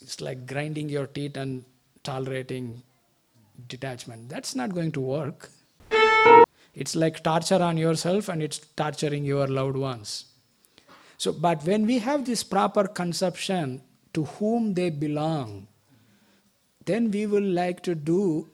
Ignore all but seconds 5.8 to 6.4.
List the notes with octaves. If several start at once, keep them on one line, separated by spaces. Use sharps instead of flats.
A4
A#4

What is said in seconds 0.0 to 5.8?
it's like grinding your teeth and tolerating detachment. That's not going to work.